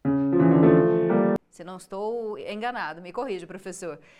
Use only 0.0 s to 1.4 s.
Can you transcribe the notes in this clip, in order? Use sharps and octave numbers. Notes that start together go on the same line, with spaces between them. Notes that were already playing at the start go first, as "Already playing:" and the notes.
C#3
F3
C#3 E3
D3
F3 A3
G3 A#3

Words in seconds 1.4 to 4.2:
Se não estou enganado, me corrija, professor.